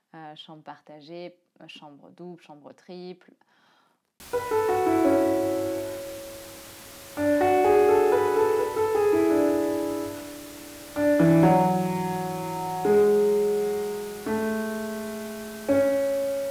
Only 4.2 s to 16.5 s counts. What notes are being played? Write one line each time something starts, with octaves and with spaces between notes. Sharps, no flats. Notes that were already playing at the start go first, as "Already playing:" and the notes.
B4
A4
F#4
E4
C#4
D4
F#4
G#4
A4
B4
A4
B4
A4
G#4
E4
D4
D4
E3
F#3
G#3
A3
C#4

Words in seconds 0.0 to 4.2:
chambre partagée, chambre double, chambre triple.